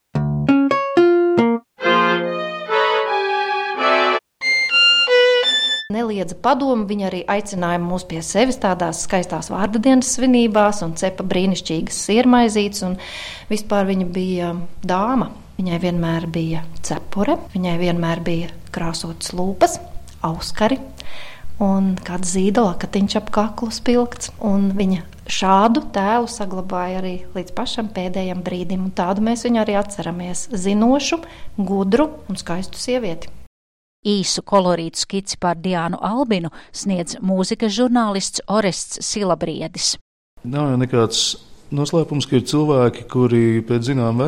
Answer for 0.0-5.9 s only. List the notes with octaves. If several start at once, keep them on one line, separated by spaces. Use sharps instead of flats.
D2
C#4
C#5
F4
A#3
F3 A#3 F4 G#4 C5
D#5
A4 B4 C#5 D#5 A#5 B5
G4 G#5
C4 F#4 A4 D5 E5 G#5
C7
F6
B4
A6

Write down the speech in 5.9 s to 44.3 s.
neliedza padomu, viņa arī aicināja mūs pie sevis tādās skaistās vārda dienas svinībās un cepa brīnišķīgas sirmaizītes, un vispār viņa bija dāma. Viņai vienmēr bija cepure, viņai vienmēr bija krāsotas lūpas, auskari, un kāds zīdola, ka viņš ap kaklu spilgts. Viņa šādu tēlu saglabāja arī līdz pašam pēdējam brīdim, un tādu mēs viņu arī atceramies- zinošu, gudru un skaistu sievieti. Īsu kolorītu skici par Diānu Albinu sniedz mūzikas žurnālists Orests Silabriedis. Nav jau nekāds Noslēpums, ka ir cilvēki, kuri pēc zināmā